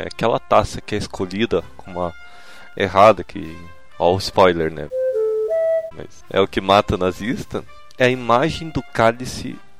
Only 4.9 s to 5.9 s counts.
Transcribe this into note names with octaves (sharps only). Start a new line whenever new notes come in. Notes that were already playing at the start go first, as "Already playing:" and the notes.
C5
A4
E5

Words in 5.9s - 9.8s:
Mas é o que mata o nazista. É a imagem do cálice